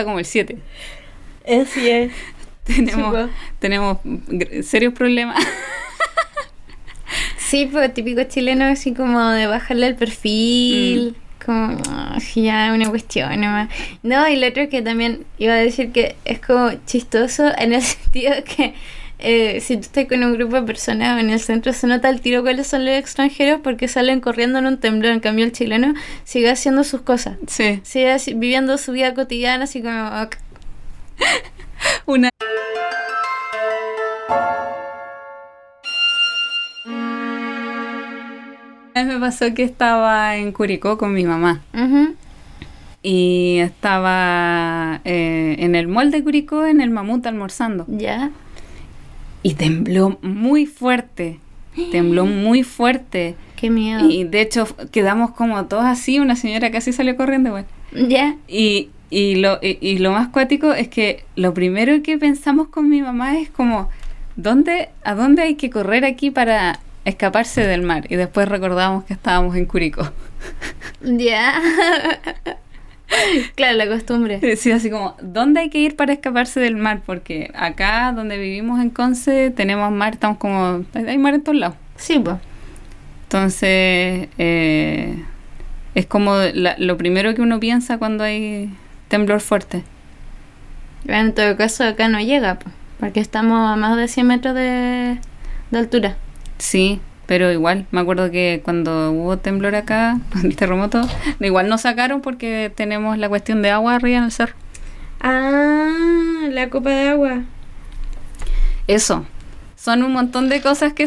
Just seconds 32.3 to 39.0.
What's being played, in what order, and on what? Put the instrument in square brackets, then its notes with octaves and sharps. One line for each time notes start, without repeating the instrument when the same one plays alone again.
[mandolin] A3
C5
F4
G6
E6
C5
A3
B5
A4
[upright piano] C#5 F5 A5
[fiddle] F6
[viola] A#3 C#4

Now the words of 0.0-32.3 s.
como el 7. Así es. Tenemos, Sí, pues. tenemos serios problemas. Sí, pues típico chileno así como de bajarle el perfil. Como ah, ya una cuestión nomás. No, y lo otro que también iba a decir que es como chistoso en el sentido que eh, si tú estás con un grupo de personas en el centro se nota el tiro cuáles son los extranjeros porque salen corriendo en un temblor. En cambio el chileno sigue haciendo sus cosas. Sí. Sigue viviendo su vida cotidiana así como... ok. Una